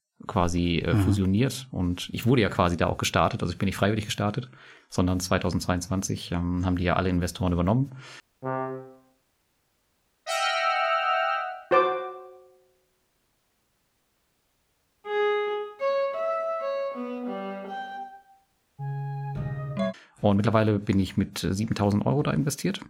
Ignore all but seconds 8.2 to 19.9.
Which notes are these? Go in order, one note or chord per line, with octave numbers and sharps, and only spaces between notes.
C3
D#5 E5 F#5 G5 E6 F6
F#4 C5 D6
G#4
C#5
E5
C#5
B3
G3
G5
C#3 G#5
D#2 B2 D#5
G3 C#5 E5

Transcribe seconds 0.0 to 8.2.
quasi äh, mhm. fusioniert und ich wurde ja quasi da auch gestartet. Also ich bin nicht freiwillig gestartet, sondern 2022 ähm, haben die ja alle Investoren übernommen.